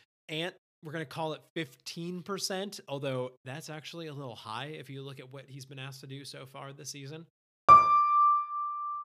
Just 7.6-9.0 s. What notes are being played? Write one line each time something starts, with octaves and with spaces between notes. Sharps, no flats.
D6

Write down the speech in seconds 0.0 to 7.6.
Ant, we're going to call it 15%, although that's actually a little high if you look at what he's been asked to do so far this season.